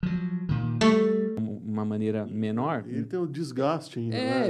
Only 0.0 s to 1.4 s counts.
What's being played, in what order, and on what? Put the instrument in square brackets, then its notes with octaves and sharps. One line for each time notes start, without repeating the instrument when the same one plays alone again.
[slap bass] F3 F#3
A#2 D#3
[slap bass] G3 [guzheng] A3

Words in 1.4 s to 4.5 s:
uma maneira menor. E ele tem o desgaste ainda. É, né?